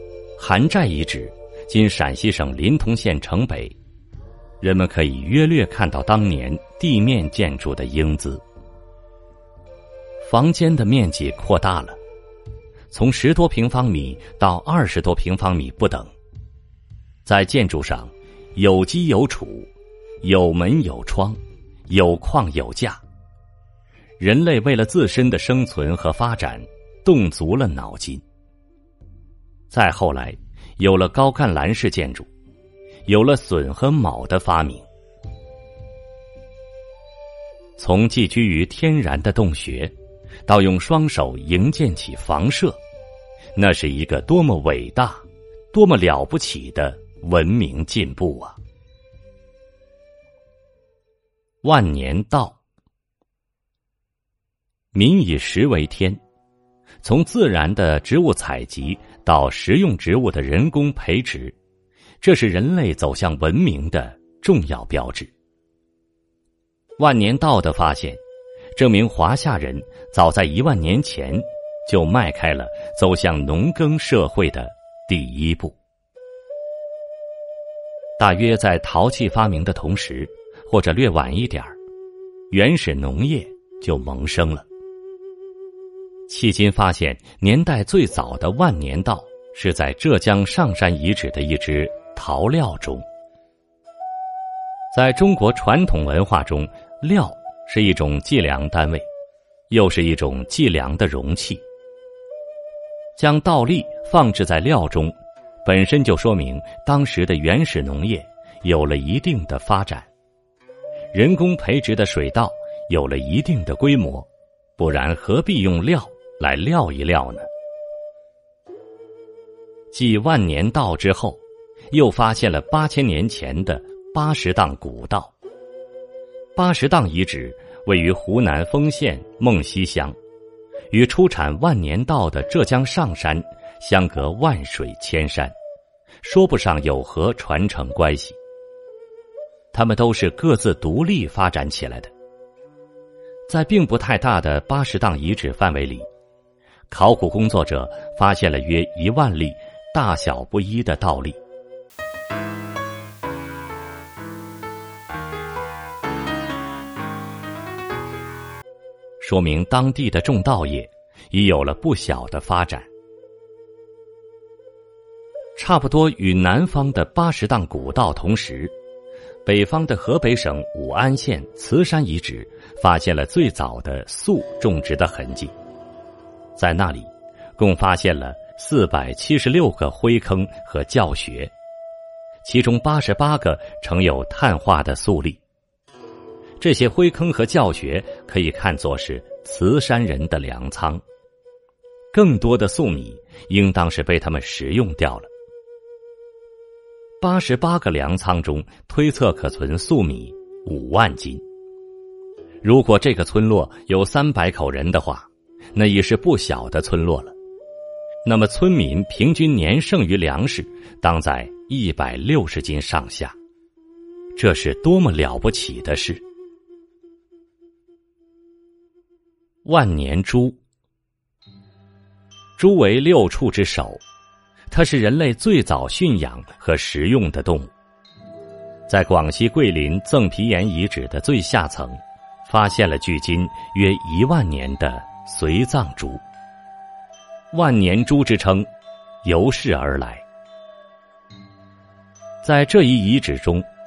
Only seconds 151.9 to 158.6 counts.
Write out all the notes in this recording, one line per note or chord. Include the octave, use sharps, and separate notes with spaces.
D#5
D#5
G#2 E3 E5
C#5
E2 C#3 E3 B4
A4
G#2 E3
A4
D#2 D#3
G#4
B4
C#2 C#3 E3 A4
D#4
C#4
G#2 D#3
D#4
E4
F#4
F#4
E2 B2 G#4
G#4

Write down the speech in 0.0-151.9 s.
韩寨遗址（今陕西省临潼县城北），人们可以约略看到当年地面建筑的英姿。房间的面积扩大了，从十多平方米到二十多平方米不等。在建筑上，有基有础，有门有窗，有框有架。人类为了自身的生存和发展，动足了脑筋。再后来，有了高干栏式建筑，有了榫和卯的发明。从寄居于天然的洞穴，到用双手营建起房舍，那是一个多么伟大、多么了不起的！文明进步啊！万年稻，民以食为天，从自然的植物采集到食用植物的人工培植，这是人类走向文明的重要标志。万年稻的发现，证明华夏人早在一万年前就迈开了走向农耕社会的第一步。大约在陶器发明的同时，或者略晚一点儿，原始农业就萌生了。迄今发现年代最早的万年稻，是在浙江上山遗址的一只陶料中。在中国传统文化中，料是一种计量单位，又是一种计量的容器。将稻粒放置在料中。本身就说明当时的原始农业有了一定的发展，人工培植的水稻有了一定的规模，不然何必用料来料一料呢？继万年稻之后，又发现了八千年前的八十档古稻。八十档遗址位于湖南丰县孟溪乡，与出产万年稻的浙江上山。相隔万水千山，说不上有何传承关系。他们都是各自独立发展起来的。在并不太大的八十档遗址范围里，考古工作者发现了约一万粒大小不一的稻粒，